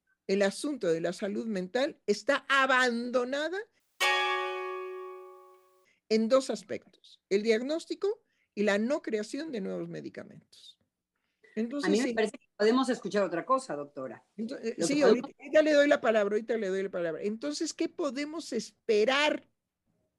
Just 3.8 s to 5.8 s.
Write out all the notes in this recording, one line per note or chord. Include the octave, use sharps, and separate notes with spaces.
F#4 C#5 G#5 D6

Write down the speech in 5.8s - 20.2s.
en dos aspectos, el diagnóstico y la no creación de nuevos medicamentos. Entonces, a mí me parece que podemos escuchar otra cosa, doctora. Eh, sí, ahorita, le doy la palabra, ahorita le doy la palabra. Entonces, ¿qué podemos esperar